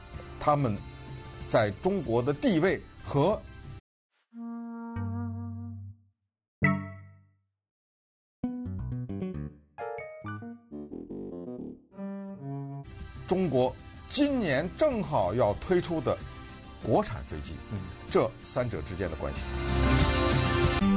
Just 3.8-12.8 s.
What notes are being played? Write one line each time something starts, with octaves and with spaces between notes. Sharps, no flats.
A#3
G2
G2 D3 E5 A#5 C#6
B3
F#2
B1
B2
G2
F#3
D2
A4 A#4 D5 F5 G#5
D#5 C#7
G#2 D6 F#6
A#3
D2
E1
G1
F2
B2
D1
G3
C#3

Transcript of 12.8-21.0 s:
中国今年正好要推出的国产飞机，这三者之间的关系。